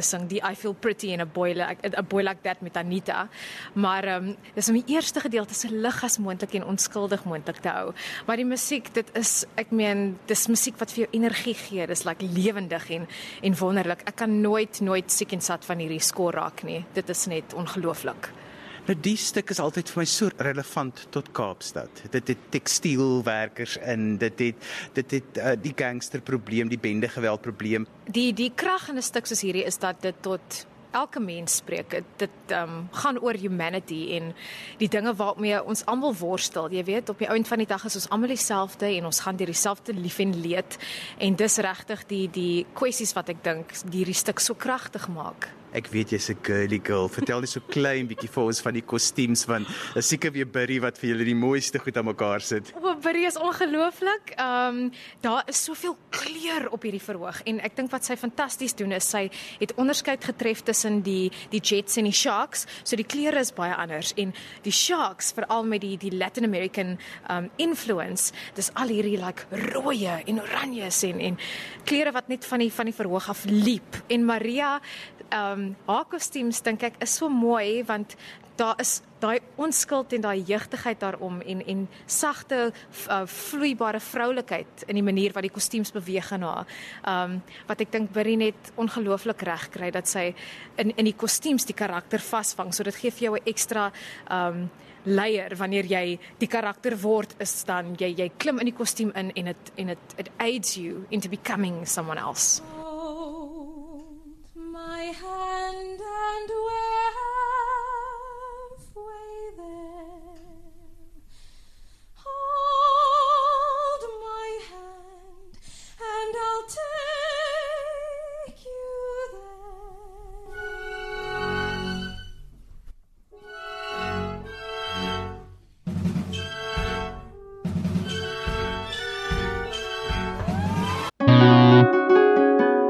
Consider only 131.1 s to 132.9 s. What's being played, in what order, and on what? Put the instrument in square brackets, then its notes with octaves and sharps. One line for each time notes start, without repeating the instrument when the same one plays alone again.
[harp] C#4
[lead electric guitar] B2 [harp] D#4
[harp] F#4
F4
F#4
F#4
F#4
G#4
C#4
B3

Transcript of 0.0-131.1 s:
sing, die I feel pretty in a boy like a boy like that met Anita. Maar um dis om die eerste gedeelte so lig as moontlik en onskuldig moontlik te hou. Maar die musiek, dit is ek meen, dis musiek wat vir jou energie gee. Dis like lewendig en en wonderlik. Ek kan nooit nooit siek en sat van hierdie skoor raak nie. Dit is net ongelooflik. Nou die stuk is altyd vir my so relevant tot Kaapstad. Dit het tekstielwerkers in, dit het dit het uh, die gangsterprobleem, die bende geweld probleem. Die die krag in 'n stuk soos hierdie is dat dit tot elke mens spreek. Dit um, gaan oor humanity en die dinge waarmee ons almal worstel. Jy weet, op die ount van die dag is ons almal dieselfde en ons gaan deur dieselfde lief en leed en dis regtig die die kwessies wat ek dink hierdie stuk so kragtig maak. Ek weet jy's 'n girly girl. Vertel net so klein bietjie vir ons van die kostuums van 'n seker weer Burry wat vir julle die mooiste goed aan mekaar sit. O, Burry is ongelooflik. Ehm um, daar is soveel kleur op hierdie verhoog en ek dink wat sy fantasties doen is sy het onderskeid getref tussen die die Jets en die Sharks. So die kleure is baie anders en die Sharks veral met die die Latin American um influence, dis al hierdie like rooi en oranje en en kleure wat net van die van die verhoog af liep. En Maria um, haar kostuums dink ek is so mooi want daar is daai onskuld en daai jeugtigheid daarom en en sagte uh, vloeibare vroulikheid in die manier wat die kostuums beweeg en haar. Ehm um, wat ek dink Berry net ongelooflik reg kry dat sy in in die kostuums die karakter vasvang. So dit gee vir jou 'n ekstra ehm um, leier wanneer jy die karakter word is dan jy jy klim in die kostuum in en dit en dit it aids you into becoming someone else. Hold my hand and wait.